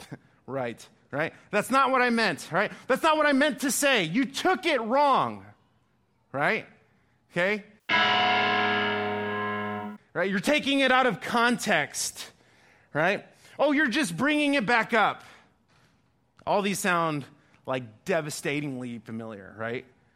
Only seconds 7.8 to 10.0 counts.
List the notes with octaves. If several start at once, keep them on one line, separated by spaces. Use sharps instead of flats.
G#2 E4